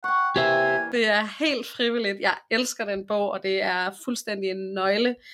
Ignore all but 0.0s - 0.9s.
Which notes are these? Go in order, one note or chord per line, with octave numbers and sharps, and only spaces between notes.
F#5 G5 C#6
E3 A#3 G4 C5 D5 E5 G#5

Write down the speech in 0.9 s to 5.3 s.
Det er helt frivilligt. Jeg elsker den bog, og det er fuldstændig en nøgle,